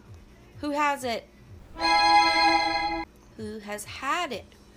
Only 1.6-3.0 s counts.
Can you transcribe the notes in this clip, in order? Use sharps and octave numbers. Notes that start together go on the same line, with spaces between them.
E4 G#5 C7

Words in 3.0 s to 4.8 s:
Who has had it?